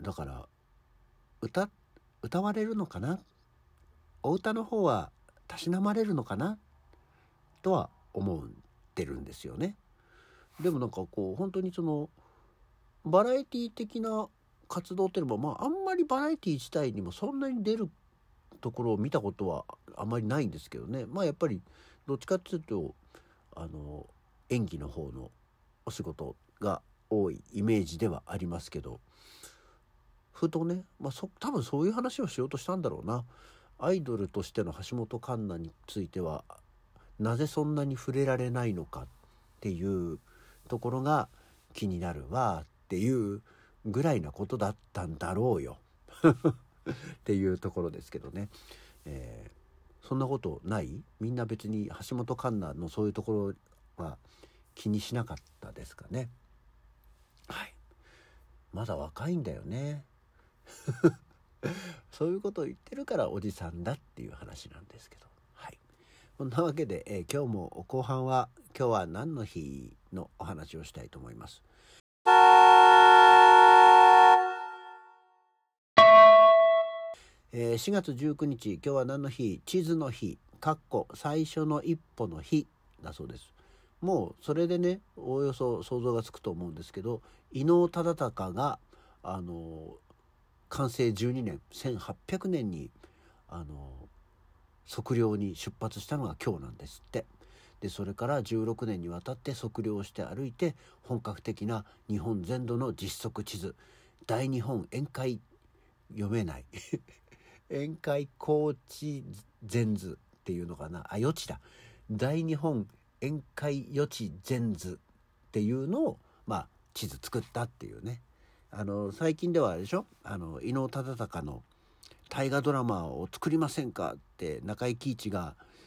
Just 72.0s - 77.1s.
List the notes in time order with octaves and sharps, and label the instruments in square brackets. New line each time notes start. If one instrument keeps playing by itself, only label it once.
[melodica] F#4 A#4 A5
[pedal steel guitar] E5 C#6